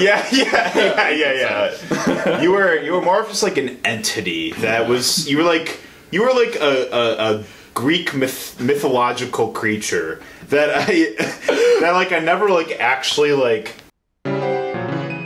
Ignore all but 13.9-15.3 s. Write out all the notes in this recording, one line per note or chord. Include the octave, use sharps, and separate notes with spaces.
C#3 G3 E4
G4 C5 F#5
A#2 F3 F#3
C#3 E3
D#7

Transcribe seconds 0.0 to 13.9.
Yeah, yeah, yeah, yeah, yeah. you were you were more of just like an entity that was you were like you were like a a, a Greek myth, mythological creature that I that like I never like actually like